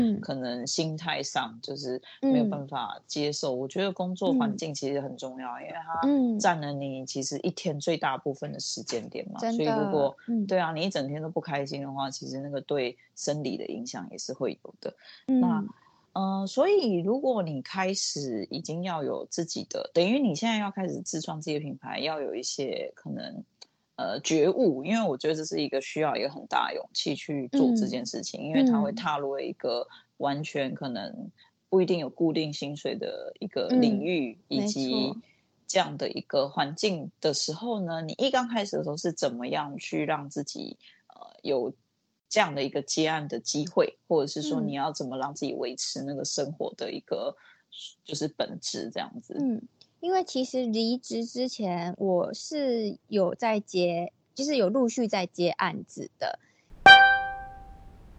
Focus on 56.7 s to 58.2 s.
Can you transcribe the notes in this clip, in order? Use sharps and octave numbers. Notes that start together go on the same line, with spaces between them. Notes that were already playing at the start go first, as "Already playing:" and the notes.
G5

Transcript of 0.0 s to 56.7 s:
可能心态上就是没有办法接受。嗯、我觉得工作环境其实很重要，嗯、因为它占了你其实一天最大部分的时间点嘛。嗯、所以如果、嗯、对啊，你一整天都不开心的话，其实那个对生理的影响也是会有的。嗯、那。嗯、呃，所以如果你开始已经要有自己的，等于你现在要开始自创自己的品牌，要有一些可能呃觉悟，因为我觉得这是一个需要一个很大的勇气去做这件事情，嗯、因为它会踏入一个完全可能不一定有固定薪水的一个领域，嗯、以及这样的一个环境的时候呢，你一刚开始的时候是怎么样去让自己呃有。这样的一个接案的机会，或者是说你要怎么让自己维持那个生活的一个就是本质这样子。嗯，因为其实离职之前我是有在接，就是有陆续在接案子的。